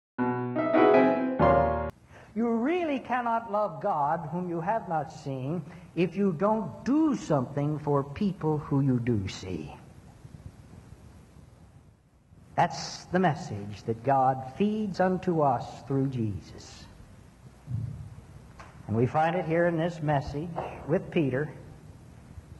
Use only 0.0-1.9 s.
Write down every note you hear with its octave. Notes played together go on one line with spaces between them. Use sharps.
B2
D#4 E5
D#4 E4 F#4 G#4 B4 E5
C4 E4 E5 G#5
C4
D#2 A#2 F4 C#5 C6